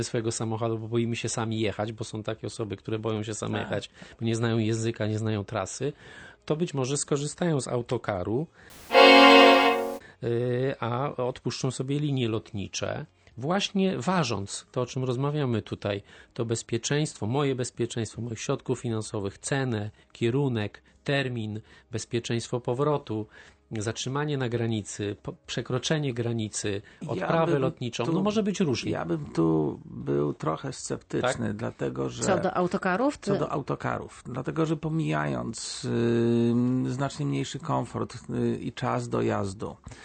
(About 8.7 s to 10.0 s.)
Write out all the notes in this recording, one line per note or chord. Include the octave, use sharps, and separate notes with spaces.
A#3 C#4 F#4 C5 F5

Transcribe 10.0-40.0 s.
y, a odpuszczą sobie linie lotnicze. Właśnie ważąc to, o czym rozmawiamy tutaj, to bezpieczeństwo, moje bezpieczeństwo, moich środków finansowych, cenę, kierunek, termin, bezpieczeństwo powrotu, zatrzymanie na granicy, po- przekroczenie granicy, odprawę bym lotniczą, tu- no może być różnie. Ja bym tu był trochę sceptyczny, dlatego że... Co do autokarów? Co do autokarów, dlatego że pomijając y, znacznie mniejszy komfort y, i czas dojazdu,